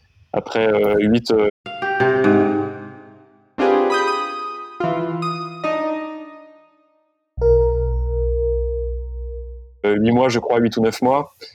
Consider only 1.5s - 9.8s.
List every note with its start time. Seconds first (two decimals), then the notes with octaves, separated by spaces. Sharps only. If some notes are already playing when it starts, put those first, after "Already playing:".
1.66 F5
1.82 G4
2.00 C3
2.24 G#2
3.58 C4 D4 F4 G4 G#4 B4
3.90 B5 D#6 G6
4.07 D#6
4.80 E3 F4
5.22 D#6
5.64 D4 D#4 D#5
7.37 B1 A#4